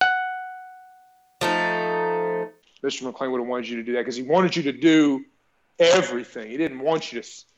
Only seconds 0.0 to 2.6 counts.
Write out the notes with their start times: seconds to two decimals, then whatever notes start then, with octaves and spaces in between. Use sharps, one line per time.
0.01 F#5
1.41 F3 A3 D#4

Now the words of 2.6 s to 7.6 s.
Mr. McLean would have wanted you to do that because he wanted you to do everything. He didn't want you to.